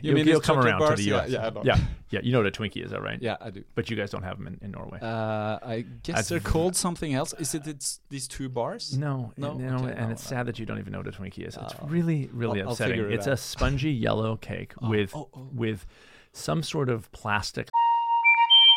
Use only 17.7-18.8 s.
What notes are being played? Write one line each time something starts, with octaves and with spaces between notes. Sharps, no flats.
A#5
D7
A#5
G7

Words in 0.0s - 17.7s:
You You'll, you'll come around to the Yeah, U.S. yeah, I know. yeah, yeah. You know what a Twinkie is, right? Yeah, I do. But you guys don't have them in, in Norway. Uh, I guess That's they're called something else. Is it it's these two bars? No, No? no, Okay, and no, it's no. sad that you don't even know what a Twinkie is. It's Oh. really, really I'll- I'll upsetting. figure it It's a spongy yellow cake Oh, with oh, oh. with some sort of plastic.